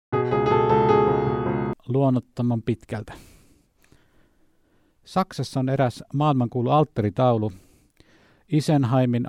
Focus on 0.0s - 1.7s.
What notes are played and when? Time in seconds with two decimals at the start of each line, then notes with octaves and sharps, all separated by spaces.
0.13 B2 G#4
0.31 C#2 G#4
0.46 G#4
0.51 B2 A4
0.69 C#2 A4
0.89 B2 G#4
1.07 C#2
1.27 B2
1.46 C#2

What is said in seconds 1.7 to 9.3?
luonnottoman pitkältä. Saksassa on eräs maailmankuulu alttaritaulu, Isenheimin